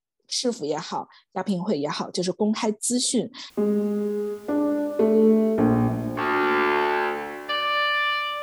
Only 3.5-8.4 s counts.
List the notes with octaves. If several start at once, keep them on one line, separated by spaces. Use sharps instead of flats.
G#3
D4
A3
A#1
D2
D5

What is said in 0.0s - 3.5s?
市府也好，亚评会也好，就是公开资讯，